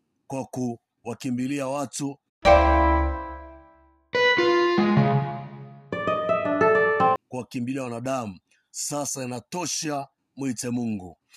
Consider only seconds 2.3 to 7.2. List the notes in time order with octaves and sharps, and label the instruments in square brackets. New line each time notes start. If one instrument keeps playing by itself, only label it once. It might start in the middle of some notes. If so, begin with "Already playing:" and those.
[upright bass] C#2 [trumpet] E4 [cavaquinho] C5 G5 D6 [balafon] D5 F5
[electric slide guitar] B4
F4
G#3
C#3
[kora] D5
D#5
E5
D4
A4
D5
C4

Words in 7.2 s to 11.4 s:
kuwakimbilia wanadamu, sasa inatosha, mwite Mungu.